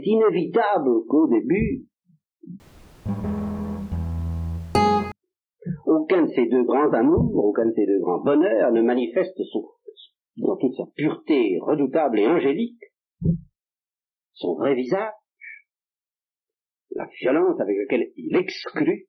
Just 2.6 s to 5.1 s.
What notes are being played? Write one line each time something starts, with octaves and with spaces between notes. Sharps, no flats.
G#2 G3
E2 G3 G#3
E2
F#2 G#3 A#3 G#4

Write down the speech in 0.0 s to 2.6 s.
inévitable qu'au début,